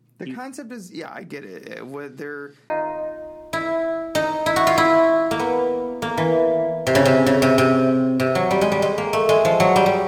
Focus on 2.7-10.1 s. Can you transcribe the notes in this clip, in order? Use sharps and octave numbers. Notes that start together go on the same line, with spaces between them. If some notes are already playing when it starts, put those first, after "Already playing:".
Already playing: D#4 F4
E4
D#4
E4
F#4
F4
E4
A#3
B3
A#3
E3
C3
C#3
C3
C#3
C3
C3
C3
F#3
G3
G#3
G3
G#3
A#3
A3
G#3
F3
F#3
G3
G3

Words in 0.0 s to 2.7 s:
The You- concept is, yeah, I get it. Uh, what- They're